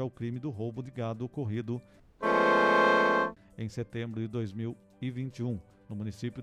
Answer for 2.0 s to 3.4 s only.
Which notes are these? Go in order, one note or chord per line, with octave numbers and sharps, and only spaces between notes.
F3 G#3 A3 B3 C#4 C5